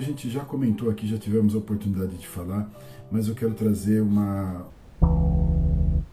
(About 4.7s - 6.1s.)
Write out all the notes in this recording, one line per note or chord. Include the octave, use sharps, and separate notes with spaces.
E1 C#2 E3